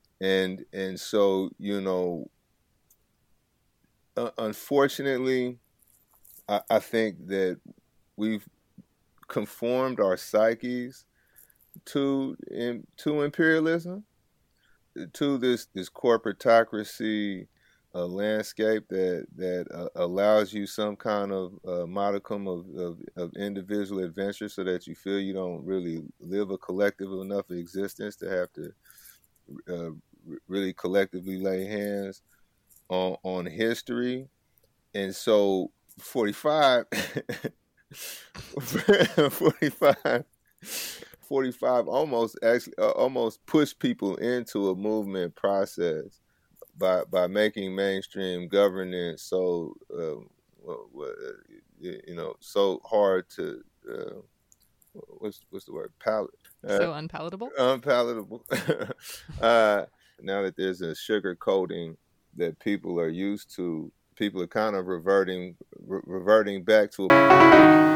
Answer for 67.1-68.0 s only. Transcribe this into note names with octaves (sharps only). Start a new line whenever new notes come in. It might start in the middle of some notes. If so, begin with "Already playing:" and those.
Already playing: C#3 C#4 E4
C#3 F#4
E4
D#4 F#4
D#3